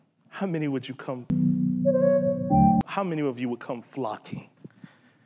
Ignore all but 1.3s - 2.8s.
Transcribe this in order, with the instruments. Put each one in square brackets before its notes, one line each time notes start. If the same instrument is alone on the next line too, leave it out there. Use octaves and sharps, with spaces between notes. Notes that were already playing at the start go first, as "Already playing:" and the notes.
Already playing: [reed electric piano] D#3 F#3 B3
[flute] C#5
C5
C#5
[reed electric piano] D#2 D3 F#3 A3 D4 [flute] G5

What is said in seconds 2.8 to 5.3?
How many of you would come flocking?